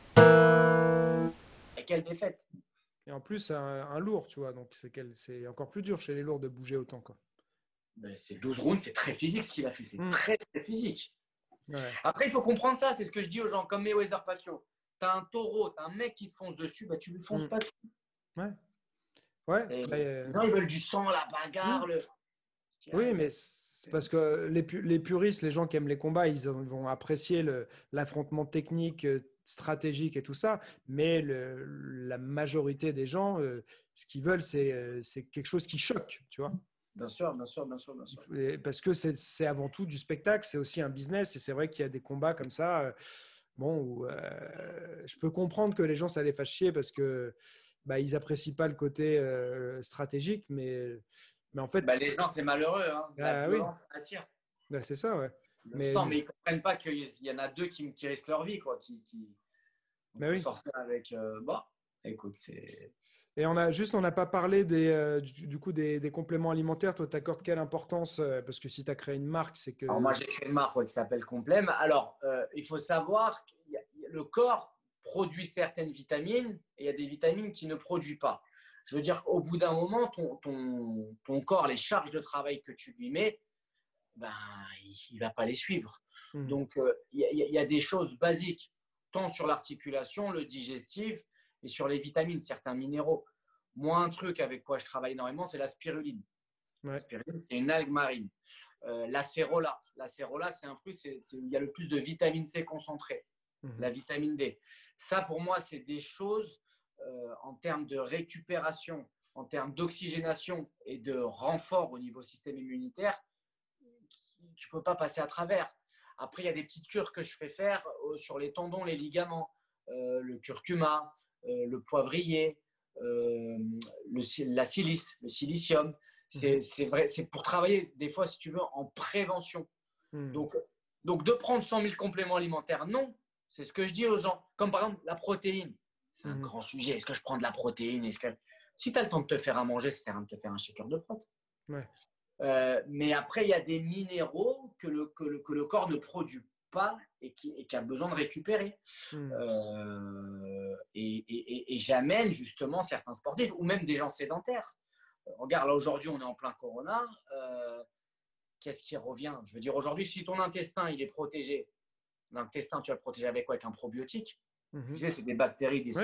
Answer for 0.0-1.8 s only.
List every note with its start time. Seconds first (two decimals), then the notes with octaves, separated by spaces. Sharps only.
0.17 E3 A#3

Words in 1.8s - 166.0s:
Et quelle défaite? Et en plus, un, un lourd, tu vois, donc c'est, encore plus dur chez les lourds de bouger autant. Quoi. Ben, C'est 12 rounds, c'est très physique ce qu'il a fait. C'est Mm. très, très physique. Ouais. Après, il faut comprendre ça. C'est ce que je dis aux gens, comme Mayweather Pacquiao. Tu as un taureau, tu as un mec qui te fonce dessus, bah, tu lui fonces Mm. pas dessus. Ouais. Ouais. Et bah, euh, Les gens, ils veulent du sang, la bagarre. le- Oui, mais c'est parce que les, pu- les puristes, les gens qui aiment les combats, ils vont apprécier l'affrontement technique, euh, stratégique et tout ça. Mais le- la majorité des gens, euh, ce qu'ils veulent, c'est euh, quelque chose qui choque, tu vois. Bien sûr, bien sûr, bien sûr, bien sûr. Et parce que c'est c'est avant tout du spectacle, c'est aussi un business. Et c'est vrai qu'il y a des combats comme ça. euh, bon, où, euh, je peux comprendre que les gens, ça les fasse chier parce que bah, ils apprécient pas le côté euh, stratégique, mais, mais en fait, Bah, les gens, c'est malheureux. Hein. La Ah, oui. attire. bah, c'est ça, ouais. Mais- sang, mais ils comprennent pas qu'il y en a deux qui, qui risquent leur vie, quoi. Qui, qui... Peut oui. avec. euh, Bon, écoute, c'est. Et on a juste, on n'a pas parlé des, euh, du, du coup des, des compléments alimentaires. Toi, tu accordes quelle importance euh, Parce que si tu as créé une marque, c'est que. Alors moi, j'ai créé une marque ouais, qui s'appelle Complem. Alors, euh, il faut savoir que le corps produit certaines vitamines et il y a des vitamines qui ne produit pas. Je veux dire qu'au bout d'un moment, ton, ton, ton corps, les charges de travail que tu lui mets, ben, il ne va pas les suivre. Hmm. Donc, il y, a- il y a des choses basiques, tant sur l'articulation, le digestif et sur les vitamines, certains minéraux. Moi, un truc avec quoi je travaille énormément, c'est la spiruline. Ouais. La spiruline, c'est une algue marine. Euh, l'acérola, l'acérola, c'est un fruit, c'est, c'est- il y a le plus de vitamine C concentrée, Mhm. la vitamine D. Ça, pour moi, c'est des choses euh, en termes de récupération, en termes d'oxygénation et de renfort au niveau système immunitaire, tu peux pas passer à travers. Après, il y a des petites cures que je fais faire euh, sur les tendons, les ligaments, euh, le curcuma, le poivrier, euh, le, la silice, le silicium. C'est Mhm. c'est vrai, c'est pour travailler des fois, si tu veux, en prévention. Hmm. Donc, donc de prendre 100 000 compléments alimentaires, non. C'est ce que je dis aux gens. Comme par exemple la protéine. C'est un Mhm. grand sujet. Est-ce que je prends de la protéine? Est-ce que... Si tu as le temps de te faire à manger, ça sert à rien de te faire un shaker de prot. Ouais. Euh, mais après, il y a des minéraux que le, que le, que le corps ne produit pas et qui, et qui a besoin de récupérer. Hmm. Euh, et et- et- et j'amène justement certains sportifs ou même des gens sédentaires. Euh, regarde, là aujourd'hui, on est en plein corona. Euh, Qu'est-ce qui revient? Je veux dire, aujourd'hui, si ton intestin il est protégé, l'intestin, tu vas le protéger avec quoi? Avec un probiotique. Mhm. Tu sais, c'est des bactéries, des Ouais.